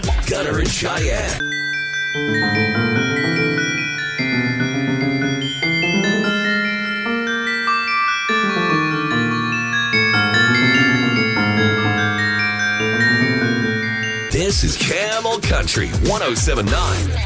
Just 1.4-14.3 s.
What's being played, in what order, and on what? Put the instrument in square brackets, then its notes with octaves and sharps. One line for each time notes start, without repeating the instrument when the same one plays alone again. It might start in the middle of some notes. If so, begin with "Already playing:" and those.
Already playing: [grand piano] D3 [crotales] G6
[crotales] B6
D7
G6
[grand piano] D3 [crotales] G7
[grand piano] A2
[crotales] A#6
[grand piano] G#2
[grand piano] A2 [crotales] D7
[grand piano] A#2 [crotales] F6
[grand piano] C3 [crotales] F#6
[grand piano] D3
[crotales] B6
[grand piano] E3
[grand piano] D3 [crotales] D7
[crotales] F#6
D#7
A6
[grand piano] C3 [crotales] C7
[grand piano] B2
[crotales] F#6
[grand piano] B2
[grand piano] C3 [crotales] F#6
[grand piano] C#3
[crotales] A6
[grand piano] C3
[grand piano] C#3 [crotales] C7
[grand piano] C#3 [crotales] F#6
[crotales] G7
[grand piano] E3 [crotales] C7
[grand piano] F3 [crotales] E7
[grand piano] G3
[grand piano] G#3 [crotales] A6
[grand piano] A3
[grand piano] G#3 [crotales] F6
[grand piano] G#3 [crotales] A#6
[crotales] D7
F6
[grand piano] A#3 [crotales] D6
[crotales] G6
B6
D6
D7
F#6
[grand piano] A3 [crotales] A6
[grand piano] G3
[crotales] C#6
[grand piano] F3
[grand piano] D#3 [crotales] C#6
[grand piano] D3 [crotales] F6
[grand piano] A#2 [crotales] A6
[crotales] C#6
E7
G#6
[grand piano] A2 [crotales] C#7
[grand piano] G#2 [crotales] F6
[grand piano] A#2 [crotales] A6
[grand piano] B2
[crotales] C7
[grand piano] C3
[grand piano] C#3 [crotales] F7
[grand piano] B2
[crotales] A6
[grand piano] A#2
[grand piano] A2 [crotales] C#7
[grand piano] G#2 [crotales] F6
[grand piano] A2 [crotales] G#6
[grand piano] A2
[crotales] D6
[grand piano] G#2
[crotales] G6
A#6
D7
G6
[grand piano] A2 [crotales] F7
[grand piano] A#2
[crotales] A#6
[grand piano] B2
[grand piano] C3 [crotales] C#7
[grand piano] A#2 [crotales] F#6
[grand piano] A2 [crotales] G6
[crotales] C7
F7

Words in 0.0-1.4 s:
Gunner and Cheyenne.